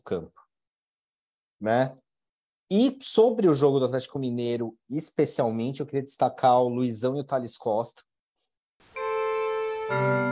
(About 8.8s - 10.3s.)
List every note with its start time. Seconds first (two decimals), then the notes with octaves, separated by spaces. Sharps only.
8.96 A4 C5 D7
9.89 C3 G3 B3 A5 F6 C7